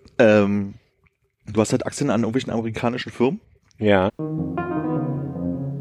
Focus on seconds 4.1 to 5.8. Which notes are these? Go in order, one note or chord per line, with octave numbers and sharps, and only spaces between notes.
D#3
F2
F2 F4
D#4
D#3
B3
C#3
F2
F2
C#3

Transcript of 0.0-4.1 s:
Ähm, du hast halt Aktien an irgendwelchen amerikanischen Firmen Ja.